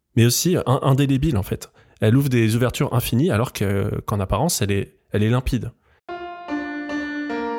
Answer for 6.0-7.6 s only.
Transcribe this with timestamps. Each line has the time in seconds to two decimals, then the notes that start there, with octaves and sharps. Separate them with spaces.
6.09 F4
6.48 D4
6.89 D4
7.30 A#3